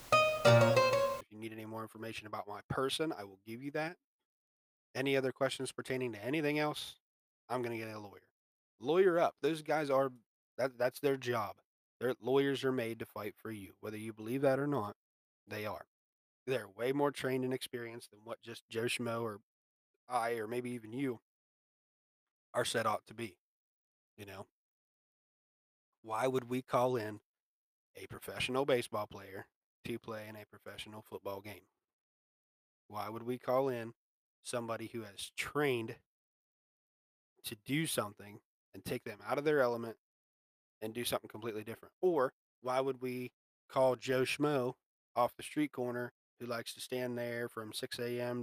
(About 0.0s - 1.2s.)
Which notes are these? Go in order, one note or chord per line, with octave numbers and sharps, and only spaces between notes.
D#5
A#2 F3 A#3 D5
C#5
C5
C#5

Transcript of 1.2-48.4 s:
If you need any more information about my person, I will give you that. Any other questions pertaining to anything else, I'm going to get a lawyer. Lawyer up. Those guys are, that, that's their job. Their lawyers are made to fight for you. Whether you believe that or not, they are. They're way more trained and experienced than what just Joe Schmo or I or maybe even you are set out to be. You know, why would we call in a professional baseball player to play in a professional football game? Why would we call in somebody who has trained to do something and take them out of their element and do something completely different? Or why would we call Joe Schmo off the street corner who likes to stand there from 6 a.m.